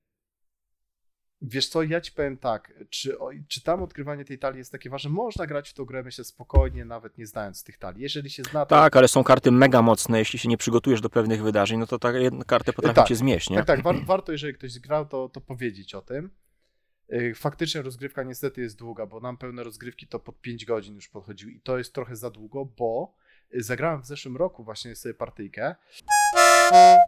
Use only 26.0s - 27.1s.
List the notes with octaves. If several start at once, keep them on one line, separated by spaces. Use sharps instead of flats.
G#5
F4 D5 E5
F#3 F5